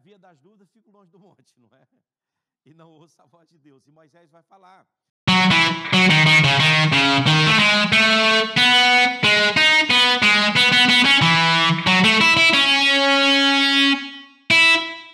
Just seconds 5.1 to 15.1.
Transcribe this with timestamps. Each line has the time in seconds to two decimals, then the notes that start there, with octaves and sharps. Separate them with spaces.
5.28 F#3
5.51 E3
5.94 F#3
6.11 D#3
6.27 D#3
6.44 C#3
6.60 D#3
6.93 C#3
7.27 D#3
7.47 A3
7.59 G#3
7.93 A3
8.57 B3
9.24 G#3
9.57 D#4
9.90 B3
10.22 G#3
10.56 B3
10.72 B3
10.89 B3
11.05 C#4
11.22 E3
11.87 F#3
12.04 A3
12.21 E4
12.37 E4
12.54 C#4
14.51 E4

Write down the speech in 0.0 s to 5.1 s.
Via das dúvidas, fico longe do monte, não é? E não ouço a voz de Deus. E Moisés vai falar: